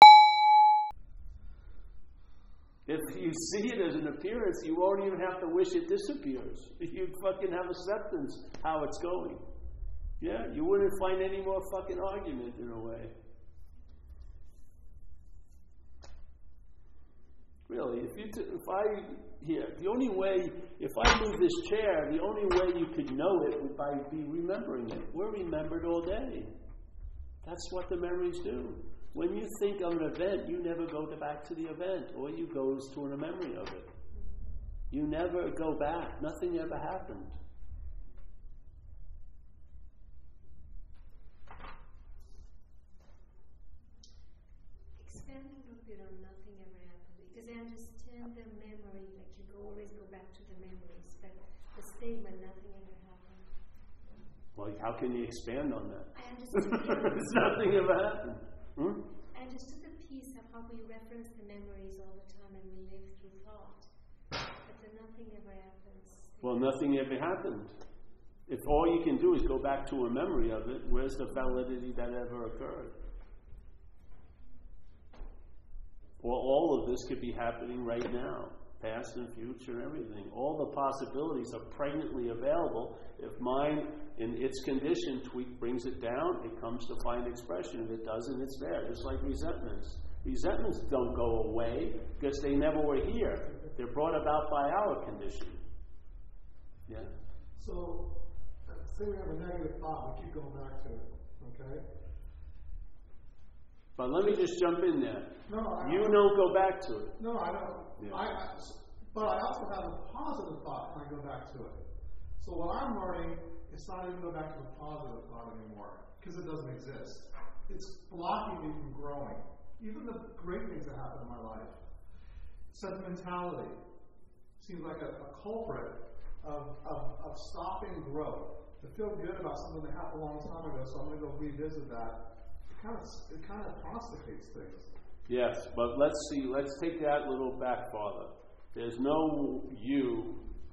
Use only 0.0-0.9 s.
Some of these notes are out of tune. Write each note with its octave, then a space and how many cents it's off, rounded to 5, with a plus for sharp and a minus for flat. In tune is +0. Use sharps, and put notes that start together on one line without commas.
G#5 +35